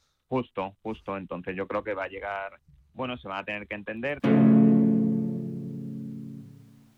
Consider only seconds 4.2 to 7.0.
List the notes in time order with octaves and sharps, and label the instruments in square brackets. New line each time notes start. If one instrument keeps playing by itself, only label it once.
[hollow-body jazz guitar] A2 C#3 F3 F#3 A3